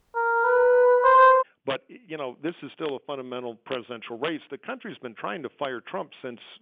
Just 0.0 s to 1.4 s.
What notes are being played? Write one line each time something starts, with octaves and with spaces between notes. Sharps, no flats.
A#4
B4
C5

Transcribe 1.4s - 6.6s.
But, you know, this is still a fundamental presidential race. The country's been trying to fire Trump since